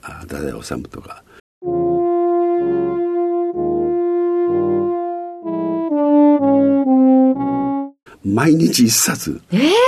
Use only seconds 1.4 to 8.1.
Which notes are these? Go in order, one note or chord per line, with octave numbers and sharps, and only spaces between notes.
E2 C#3 F3 F4
C#2 C#3 F#3
D#2 D#3 G#3 F4
G2 D#3 G3
A2 F3 G#3 E4
D4
G#2 E3 G#3 C#4
C4
C2 B2 F#3 C#4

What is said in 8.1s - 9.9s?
毎日一冊、えー、